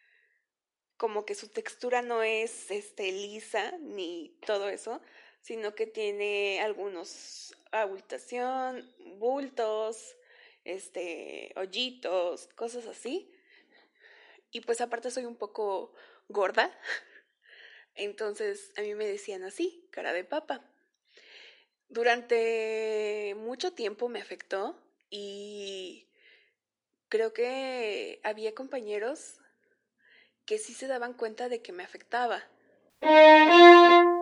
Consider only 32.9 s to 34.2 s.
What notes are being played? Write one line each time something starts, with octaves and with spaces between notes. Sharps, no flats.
D#4
F4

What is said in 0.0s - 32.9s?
como que su textura no es este, lisa ni todo eso, sino que tiene algunos abultación, bultos, este, hoyitos, cosas así. Y pues aparte soy un poco gorda. Entonces a mí me decían así, cara de papa. durante mucho tiempo me afectó y creo que había compañeros que sí se daban cuenta de que me afectaba.